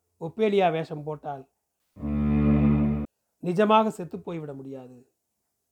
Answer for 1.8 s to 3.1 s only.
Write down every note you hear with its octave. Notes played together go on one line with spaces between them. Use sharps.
D2